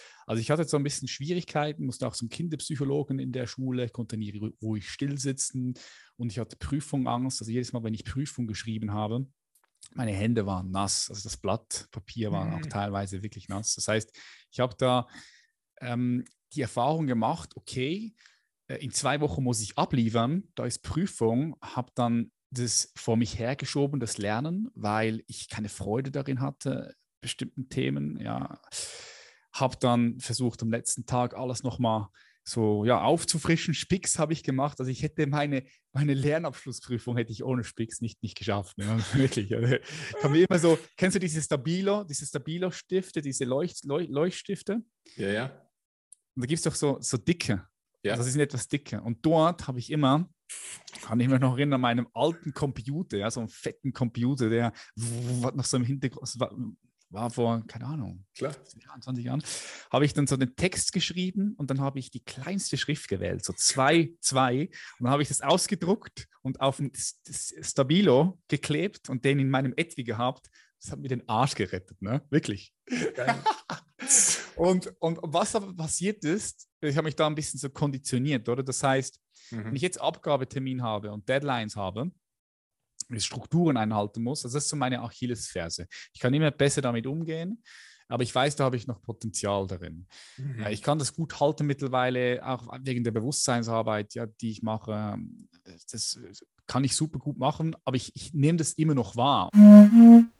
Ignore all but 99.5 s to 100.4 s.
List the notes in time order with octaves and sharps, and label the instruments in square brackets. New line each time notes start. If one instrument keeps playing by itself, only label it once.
[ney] G#3
A#3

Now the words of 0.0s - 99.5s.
Also ich hatte so ein bisschen Schwierigkeiten, musste auch zum Kinderpsychologen in der Schule, konnte nie ruhig still sitzen und ich hatte Prüfungangst. Also jedes Mal, wenn ich Prüfung geschrieben habe, meine Hände waren nass, also das Blatt Papier war mhm. auch teilweise wirklich nass. Das heißt, ich habe da ähm, die Erfahrung gemacht, okay, äh, in zwei Wochen muss ich abliefern, da ist Prüfung, habe dann das vor mich hergeschoben, das Lernen, weil ich keine Freude darin hatte, bestimmten Themen, ja. Habe dann versucht, am letzten Tag alles nochmal so ja, aufzufrischen. Spix habe ich gemacht. Also ich hätte meine, meine Lernabschlussprüfung hätte ich ohne Spix nicht, nicht geschafft. Ne? Wirklich. Also, ich habe immer so, kennst du diese Stabilo, diese Stabilo-Stifte, diese Leucht, Leucht, Leuchtstifte? Ja, ja. Und da gibt es doch so, so dicke. Ja. Also sie sind etwas dicker. Und dort habe ich immer, kann ich mich noch erinnern, an meinem alten Computer, ja, so einen fetten Computer, der noch so im Hintergrund, war vor, keine Ahnung, Klar. 20 Jahren, habe ich dann so den Text geschrieben und dann habe ich die kleinste Schrift gewählt, so zwei, zwei. Und dann habe ich das ausgedruckt und auf ein Stabilo geklebt und den in meinem Etui gehabt. Das hat mir den Arsch gerettet, ne? Wirklich. und, und was aber passiert ist, ich habe mich da ein bisschen so konditioniert, oder? Das heißt, mhm. wenn ich jetzt Abgabetermin habe und Deadlines habe, Strukturen einhalten muss. Also das ist so meine Achillesferse. Ich kann immer besser damit umgehen, aber ich weiß, da habe ich noch Potenzial darin. Mhm. Ich kann das gut halten mittlerweile, auch wegen der Bewusstseinsarbeit, ja, die ich mache. Das kann ich super gut machen, aber ich, ich nehme das immer noch wahr.